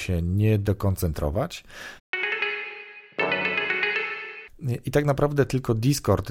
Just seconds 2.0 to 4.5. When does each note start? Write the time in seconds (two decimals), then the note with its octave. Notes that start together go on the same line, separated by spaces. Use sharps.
2.13 F#4
2.23 G#4
2.32 A4
2.42 G#4
3.19 G#1 F#2 D3 A4
3.32 B4
3.45 A4
3.57 G#4
3.70 F#4
3.83 G#4
3.96 A4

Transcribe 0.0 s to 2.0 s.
się nie dekoncentrować.